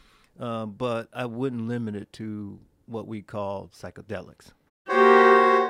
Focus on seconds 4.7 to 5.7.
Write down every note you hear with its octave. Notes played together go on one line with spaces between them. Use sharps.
A#3 F#4 G4 C5 C#5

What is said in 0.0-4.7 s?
Um, but I wouldn't limit it to what we call psychedelics.